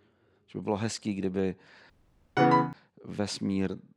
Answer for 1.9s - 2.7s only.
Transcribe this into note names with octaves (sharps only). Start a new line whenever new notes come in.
C#3 E3 B3 F#5
B5